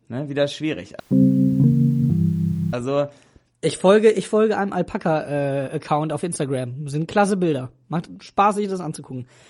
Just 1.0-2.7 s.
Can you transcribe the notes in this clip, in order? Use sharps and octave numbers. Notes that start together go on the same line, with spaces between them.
C#3 G3 C4
C#3 E3 A#3
G2 E3 G3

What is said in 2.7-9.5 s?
Also Ich folge, ich folge einem Alpaka-Account auf Instagram. Sind klasse Bilder. Macht Spaß, sich das anzugucken.